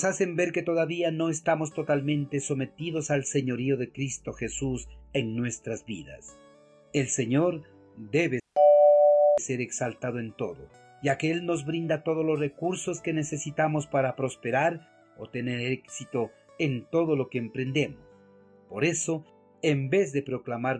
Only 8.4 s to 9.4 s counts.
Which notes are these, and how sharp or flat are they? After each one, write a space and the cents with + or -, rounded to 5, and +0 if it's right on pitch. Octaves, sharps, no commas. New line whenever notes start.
D5 +0 F#5 +0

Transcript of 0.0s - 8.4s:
hacen ver que todavía no estamos totalmente sometidos al señorío de Cristo Jesús en nuestras vidas. El Señor debe